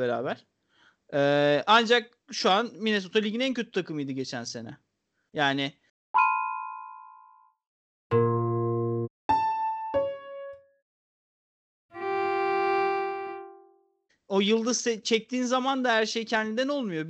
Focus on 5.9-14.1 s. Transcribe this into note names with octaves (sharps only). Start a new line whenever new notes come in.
A5 B5 C6 F6 D#7
A#2
A5
C#5
F4 G4